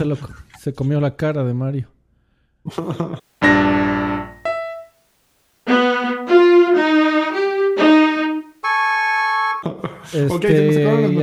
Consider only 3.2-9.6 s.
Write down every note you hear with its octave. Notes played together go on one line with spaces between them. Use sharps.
A#1 G2 D4 A#6
E5
B3
F4
D#4
G4
D#4
A4 G#5 C#6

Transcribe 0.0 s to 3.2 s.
lo se comió la cara de Mario. Ok,